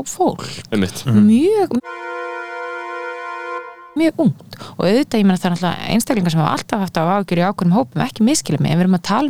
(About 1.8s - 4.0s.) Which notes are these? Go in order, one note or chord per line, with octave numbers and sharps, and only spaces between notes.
F4 A#4 B4 C6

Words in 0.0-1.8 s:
fólk. Einmitt. Mjög,